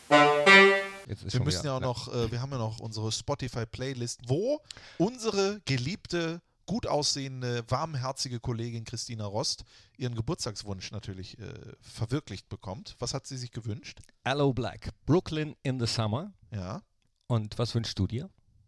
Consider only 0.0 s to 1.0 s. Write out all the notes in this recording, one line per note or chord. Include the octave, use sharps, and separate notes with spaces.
D3
G3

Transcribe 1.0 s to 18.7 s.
Jetzt ist Wir schon müssen wieder, ja auch noch, äh, wir haben ja noch unsere Spotify-Playlist, wo unsere geliebte, gut aussehende, warmherzige Kollegin Christina Rost ihren Geburtstagswunsch natürlich äh, verwirklicht bekommt. Was hat sie sich gewünscht? Aloe Black, Brooklyn in the Summer. Ja. Und was wünschst du dir?